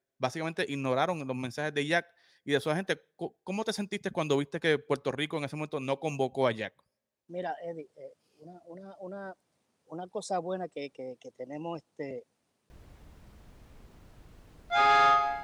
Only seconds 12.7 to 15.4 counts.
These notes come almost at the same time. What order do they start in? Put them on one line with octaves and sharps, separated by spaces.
F5 G#5 D#6